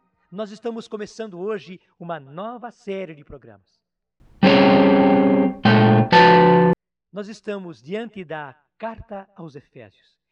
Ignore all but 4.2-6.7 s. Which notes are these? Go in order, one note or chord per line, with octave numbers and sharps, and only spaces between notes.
G3 C4 C#4 G#4 C#5
A#2 G#3 A3 G5
F3 F#4 B4 A5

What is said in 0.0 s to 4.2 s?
Nós estamos começando hoje uma nova série de programas.